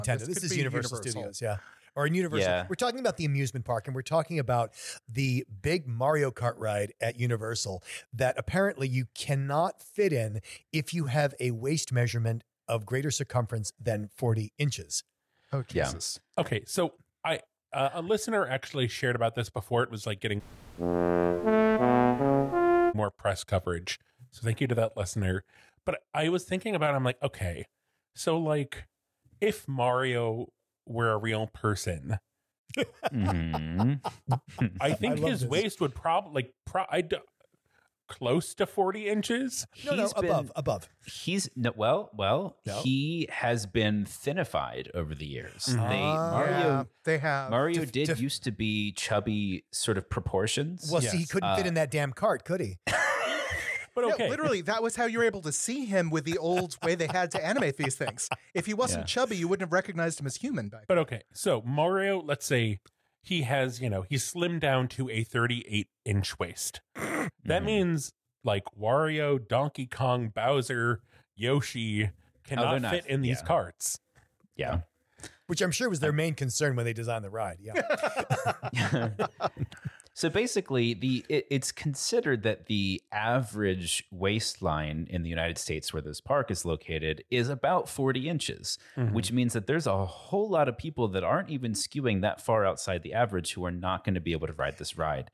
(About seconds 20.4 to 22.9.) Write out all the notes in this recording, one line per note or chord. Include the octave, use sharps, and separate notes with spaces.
F2
A3
B2
C#3
F4